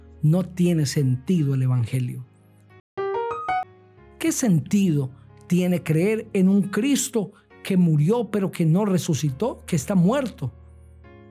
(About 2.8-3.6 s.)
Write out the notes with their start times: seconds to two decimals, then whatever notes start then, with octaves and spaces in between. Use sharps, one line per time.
2.97 G4
3.14 A#4
3.31 D#6
3.48 F#5